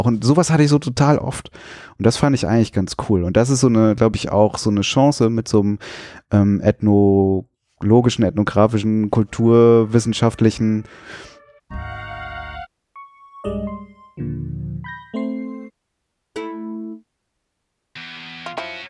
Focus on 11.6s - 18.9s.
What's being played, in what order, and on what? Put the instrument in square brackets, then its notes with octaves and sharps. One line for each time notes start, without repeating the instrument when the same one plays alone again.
[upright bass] G#1 D2 [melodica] D#4 F#4 A#5 [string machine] F5 F#5
[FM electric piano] C#6
B1 G2 G3 G#3 D5 D#5
C6
D#2 A#2 D3 F3
B5 G6 A#6
A3 C4 C5 C7
[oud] A3 E4
[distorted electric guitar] E2
[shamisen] F4
[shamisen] F3 E4 [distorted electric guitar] C#4 F#4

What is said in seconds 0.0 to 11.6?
Und sowas hatte ich so total oft. Und das fand ich eigentlich ganz cool. Und das ist so eine, glaube ich, auch so eine Chance mit so einem ähm, ethnologischen, ethnografischen, kulturwissenschaftlichen